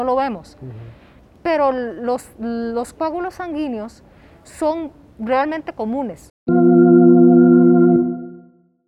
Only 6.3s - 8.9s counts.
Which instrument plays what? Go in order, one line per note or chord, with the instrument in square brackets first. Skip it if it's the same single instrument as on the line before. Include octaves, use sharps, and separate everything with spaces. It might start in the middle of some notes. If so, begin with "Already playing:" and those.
[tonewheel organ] F3 F4 [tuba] B3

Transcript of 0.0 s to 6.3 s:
lo vemos. Pero los, los coágulos sanguíneos son realmente comunes.